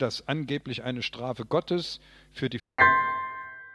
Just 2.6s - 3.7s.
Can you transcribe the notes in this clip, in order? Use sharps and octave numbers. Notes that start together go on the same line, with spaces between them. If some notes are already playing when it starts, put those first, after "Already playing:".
C6 G6 A6 B6 C7